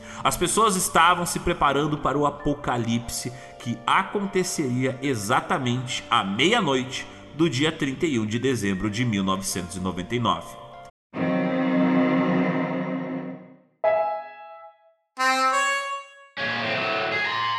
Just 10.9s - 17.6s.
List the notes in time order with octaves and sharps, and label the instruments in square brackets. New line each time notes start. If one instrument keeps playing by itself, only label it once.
[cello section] B2 D#3 F3 F#3 C4
[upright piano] E5 G#5
[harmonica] C4
C#5
[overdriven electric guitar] A#2 C#4
A2 C4
A2 F#3
G#4
A#5 C6